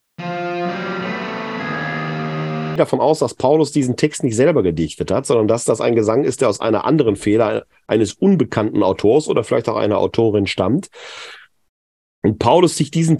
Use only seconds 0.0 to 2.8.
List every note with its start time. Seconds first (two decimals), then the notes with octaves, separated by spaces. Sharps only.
0.19 F3
0.66 F#3 G4
1.02 A3 B3
1.59 D#2 G#4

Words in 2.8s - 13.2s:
davon aus, dass Paulus diesen Text nicht selber gedichtet hat, sondern dass das ein Gesang ist, der aus einer anderen Fehler eines unbekannten Autors oder vielleicht auch einer Autorin stammt. Und Paulus sich diesen